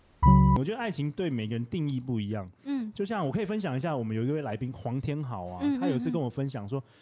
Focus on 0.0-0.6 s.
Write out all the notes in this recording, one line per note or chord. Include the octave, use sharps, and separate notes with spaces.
C#2 C#3 F#3 B5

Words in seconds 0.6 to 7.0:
我觉得爱情对每个人定义不一样。嗯就像我可以分享一下，我们有一位来宾黄天豪啊，他有一次跟我分享说，